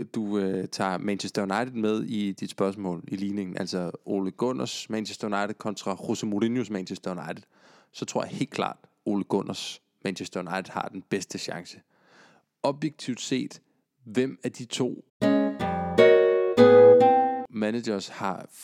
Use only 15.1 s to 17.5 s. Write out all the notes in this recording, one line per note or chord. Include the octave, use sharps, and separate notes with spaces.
G#3 C#4
F2 G3
F#4 A#4 C#5 D#5 F#5
A2 B3 G#4 B4 G#5
C4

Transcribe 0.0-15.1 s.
du uh, tager Manchester United med i dit spørgsmål i ligningen, altså Ole Gunners Manchester United kontra Jose Mourinho's Manchester United, så tror jeg helt klart, Ole Gunners Manchester United har den bedste chance. Objektivt set, hvem af de to